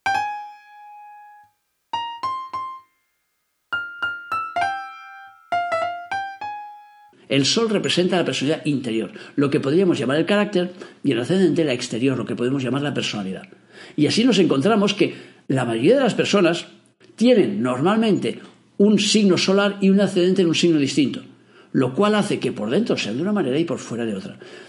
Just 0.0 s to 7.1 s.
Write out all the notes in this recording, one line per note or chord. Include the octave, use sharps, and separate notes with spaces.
G5
G#5
A#5
C6
C6
F6
F6
E6
F5
G5
F5
E5
F5
G5
G#5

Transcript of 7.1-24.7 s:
El sol representa la personalidad interior, lo que podríamos llamar el carácter, y el ascendente la exterior, lo que podemos llamar la personalidad. Y así nos encontramos que la mayoría de las personas tienen normalmente un signo solar y un ascendente en un signo distinto, lo cual hace que por dentro sean de una manera y por fuera de otra.